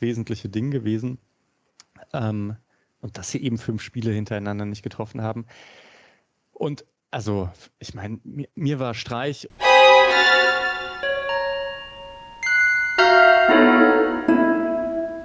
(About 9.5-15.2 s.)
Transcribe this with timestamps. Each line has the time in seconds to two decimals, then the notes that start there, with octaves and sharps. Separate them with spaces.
9.61 G4 C5 G#5 B5 D#6
10.05 F#4 F6 A6
11.03 C#5
11.29 A#5
12.43 F#6 C7
12.98 F#4 E5 F5 A#5 F6 G6
13.48 B3 D#4 E4 A4 C#5
14.28 E4